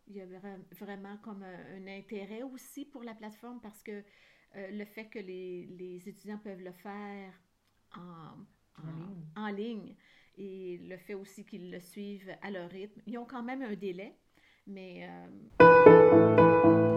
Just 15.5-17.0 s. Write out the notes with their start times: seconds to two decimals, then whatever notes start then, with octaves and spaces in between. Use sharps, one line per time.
15.60 E3 B4
15.86 E3 A4
16.12 A2
16.38 E3 B4
16.64 A2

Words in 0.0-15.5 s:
Il y a vraiment comme un, intérêt aussi pour la plateforme parce que euh, le fait que les, les, étudiants peuvent le faire en, en, ligne. et le fait aussi qu'ils le suivent à leur rythme. Ils ont quand même un délai, mais euh,